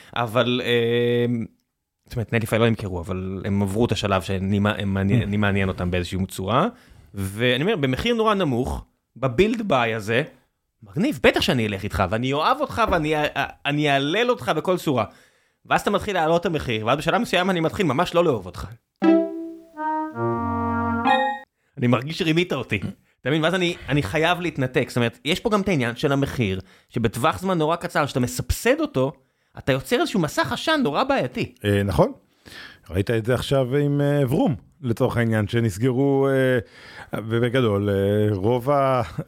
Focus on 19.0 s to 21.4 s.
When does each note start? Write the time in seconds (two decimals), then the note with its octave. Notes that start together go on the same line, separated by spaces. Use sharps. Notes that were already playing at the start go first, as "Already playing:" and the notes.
19.02 G3 E4
19.76 D#4
20.13 A#2 A#3
20.35 F#2
21.05 C4 G#5 A#6